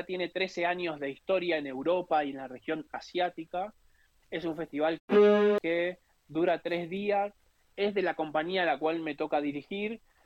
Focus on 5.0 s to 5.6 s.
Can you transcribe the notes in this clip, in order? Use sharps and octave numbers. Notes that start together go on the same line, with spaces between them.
G#3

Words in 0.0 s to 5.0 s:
tiene 13 años de historia en Europa y en la región asiática. Es un festival